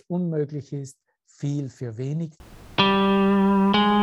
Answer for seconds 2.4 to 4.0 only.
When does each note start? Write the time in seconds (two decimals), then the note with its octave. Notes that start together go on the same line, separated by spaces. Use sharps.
2.79 G3
3.74 G#3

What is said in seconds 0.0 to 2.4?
unmöglich ist, viel für wenig